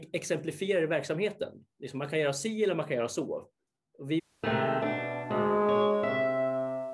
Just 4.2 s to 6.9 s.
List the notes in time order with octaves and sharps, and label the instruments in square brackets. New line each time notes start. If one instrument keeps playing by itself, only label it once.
[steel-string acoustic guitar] C3 D#3 A3 [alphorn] G#3
[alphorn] B2 [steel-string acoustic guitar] D4
[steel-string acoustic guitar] D2 [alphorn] G#3
[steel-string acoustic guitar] C#5
[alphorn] C3 [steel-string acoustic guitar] E5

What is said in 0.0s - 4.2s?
exemplifierar i verksamheten. Liksom man kan göra si eller man kan göra så. Vi